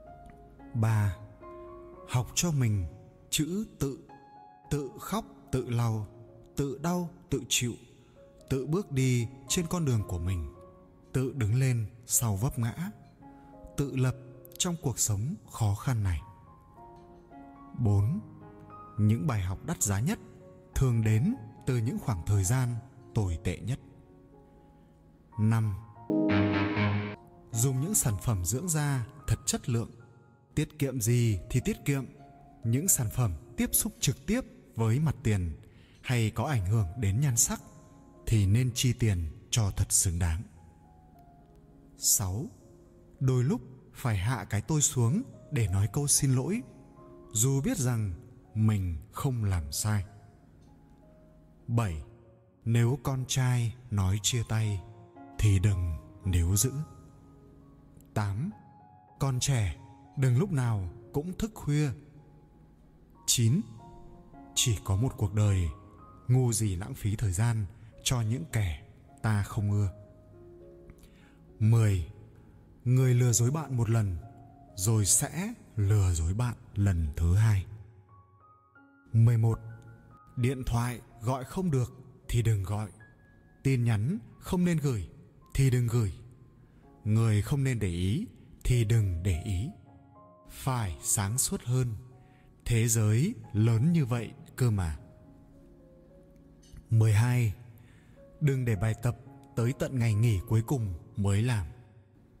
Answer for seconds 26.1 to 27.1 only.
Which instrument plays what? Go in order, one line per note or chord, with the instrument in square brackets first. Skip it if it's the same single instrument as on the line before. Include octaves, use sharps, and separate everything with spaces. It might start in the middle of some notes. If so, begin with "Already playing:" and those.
Already playing: [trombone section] D#3 G#3 B3 D#4 G#4
[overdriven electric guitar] G2
G2
G#2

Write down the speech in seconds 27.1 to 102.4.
Dùng những sản phẩm dưỡng da thật chất lượng. Tiết kiệm gì thì tiết kiệm. Những sản phẩm tiếp xúc trực tiếp với mặt tiền hay có ảnh hưởng đến nhan sắc thì nên chi tiền cho thật xứng đáng. 6. Đôi lúc phải hạ cái tôi xuống để nói câu xin lỗi, dù biết rằng mình không làm sai 7. Nếu con trai nói chia tay thì đừng níu giữ 8. Con trẻ đừng lúc nào cũng thức khuya 9. Chỉ có một cuộc đời ngu gì lãng phí thời gian cho những kẻ ta không ưa 10. Người lừa dối bạn một lần, rồi sẽ lừa dối bạn lần thứ hai 11. Điện thoại gọi không được thì đừng gọi. Tin nhắn không nên gửi thì đừng gửi. Người không nên để ý thì đừng để ý. Phải sáng suốt hơn. Thế giới lớn như vậy cơ mà. 12. Đừng để bài tập tới tận ngày nghỉ cuối cùng mới làm.